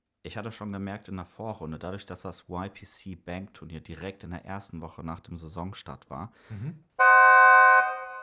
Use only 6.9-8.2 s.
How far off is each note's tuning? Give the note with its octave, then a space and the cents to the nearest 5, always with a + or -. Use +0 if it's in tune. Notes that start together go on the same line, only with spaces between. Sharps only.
C5 +0 D#5 +0 F#5 +20